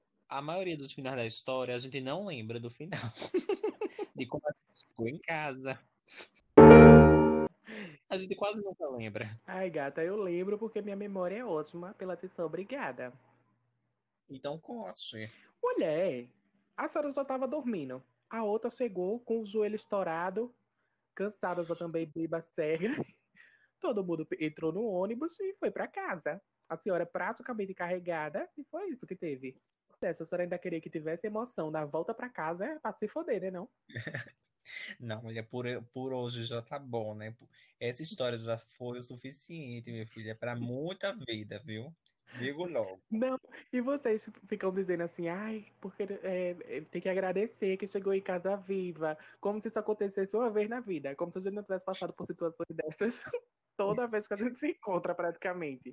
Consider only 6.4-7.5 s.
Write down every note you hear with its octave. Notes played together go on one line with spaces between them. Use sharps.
D#2 A4
A#4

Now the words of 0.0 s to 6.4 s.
a maioria dos finais da história a gente não lembra do final. De como a gente ficou em casa.